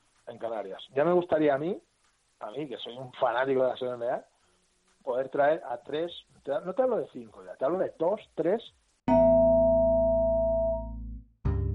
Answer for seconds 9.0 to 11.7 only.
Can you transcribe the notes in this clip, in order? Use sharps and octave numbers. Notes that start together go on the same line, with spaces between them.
A1 B3 E5 A#5
C#2 G2